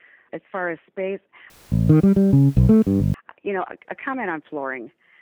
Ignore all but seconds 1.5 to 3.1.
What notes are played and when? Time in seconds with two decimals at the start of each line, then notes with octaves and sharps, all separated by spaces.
1.72 A1
1.89 D#3
2.03 G3
2.16 G3
2.33 C#3
2.57 B1
2.69 A3
2.87 G2
3.00 G1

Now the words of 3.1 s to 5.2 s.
you know, a, a comment on flooring.